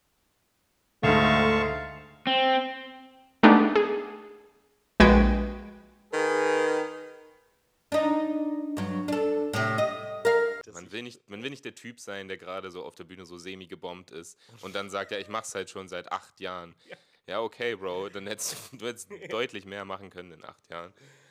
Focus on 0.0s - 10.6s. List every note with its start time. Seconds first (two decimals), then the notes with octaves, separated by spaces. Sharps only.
1.03 D2 G#2 A3 F5 A5 C#6
2.27 C4
3.43 G#3 A3 B3 D4 D#4 G4
3.76 G#4
5.00 A#1 G#3 F#4 B4 G5 G#6
6.13 D#3 G#4 B4
7.92 D4 D#4
8.77 G2 F#3
9.08 D4 A4
9.53 A2 C3
9.78 D#5
10.25 A#4 F5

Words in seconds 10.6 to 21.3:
Das Man will, nicht, man will nicht der Typ sein, der gerade so auf der Bühne so semi gebombt ist und dann sagt, ja, ich mach's halt schon seit acht Jahren. Ja, okay, Bro, dann hättest du hättest deutlich mehr machen können in acht Jahren.